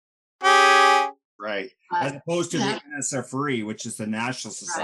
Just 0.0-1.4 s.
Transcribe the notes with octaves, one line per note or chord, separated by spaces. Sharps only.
C#4 G4 G#4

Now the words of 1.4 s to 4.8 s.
Right. Uh, As opposed to that, the NSFRE, which is the National Society.